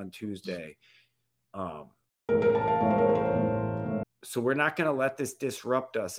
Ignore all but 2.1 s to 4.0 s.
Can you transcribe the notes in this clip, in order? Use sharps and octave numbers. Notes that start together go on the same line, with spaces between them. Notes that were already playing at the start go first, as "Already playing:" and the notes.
A1 A2 A3 A#4
A#4
A5
F5
A1 A2 A3 C#5
C5
A#4
A#4
C5
A1 A2 A3
A2 A3